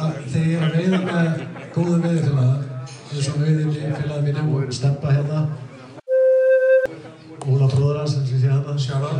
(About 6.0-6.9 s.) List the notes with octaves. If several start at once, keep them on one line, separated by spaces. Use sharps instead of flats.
C5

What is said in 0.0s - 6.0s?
ég er að veiða með góðu veiðfélaga, eins og félagið mínum og stempa hérna,